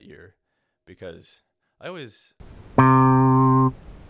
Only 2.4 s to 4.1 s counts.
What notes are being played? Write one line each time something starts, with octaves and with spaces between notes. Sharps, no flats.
C3